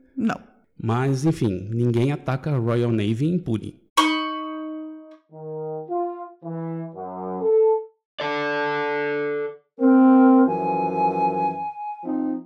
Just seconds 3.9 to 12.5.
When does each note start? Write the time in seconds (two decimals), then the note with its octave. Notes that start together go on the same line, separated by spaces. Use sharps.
3.97 D#4 B5 C#6
5.31 D#3
5.89 F4
6.44 E3
6.95 F#2
7.41 A4
8.20 A4 D5
9.78 A#3 C4 A#4
10.46 F#2 E3 F3 G#5
12.03 F3 C4 D#4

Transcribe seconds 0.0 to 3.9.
não. Mas, enfim, ninguém ataca a Royal Navy impune.